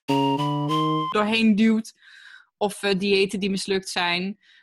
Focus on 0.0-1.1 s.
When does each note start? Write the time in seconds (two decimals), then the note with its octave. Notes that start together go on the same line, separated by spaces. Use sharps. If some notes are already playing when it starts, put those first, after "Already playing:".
0.09 C#3 A#5
0.38 D3 B5
0.68 D#3 C6